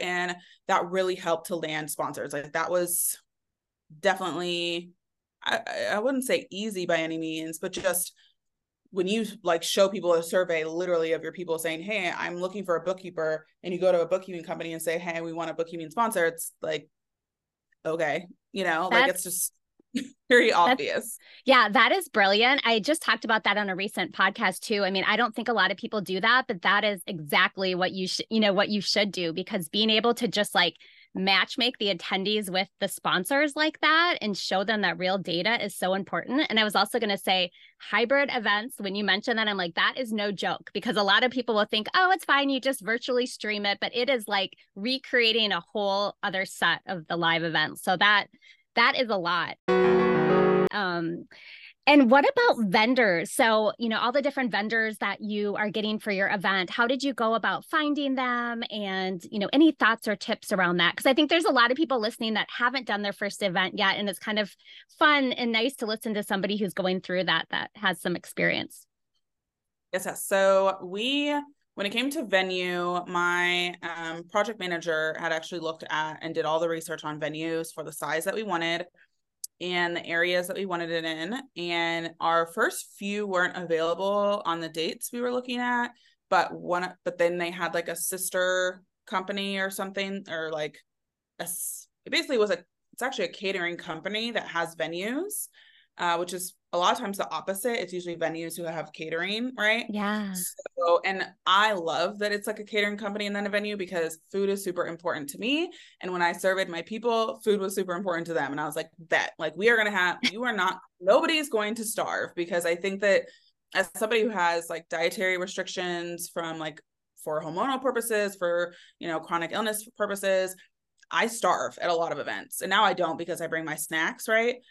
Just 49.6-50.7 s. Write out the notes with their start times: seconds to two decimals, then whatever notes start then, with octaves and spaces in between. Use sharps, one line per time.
49.68 F#3 F#4 B4
49.84 D#2
49.99 D#2 F#4 B4
50.15 D#3
50.29 F#3 G#4 C#5